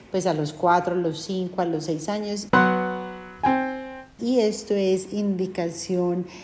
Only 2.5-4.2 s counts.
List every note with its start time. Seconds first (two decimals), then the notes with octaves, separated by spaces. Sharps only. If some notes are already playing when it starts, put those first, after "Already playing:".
2.53 F#3 B3 B4 F#5 C6 F#6
3.43 C4 G5 G#5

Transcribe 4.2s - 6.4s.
y esto es indicación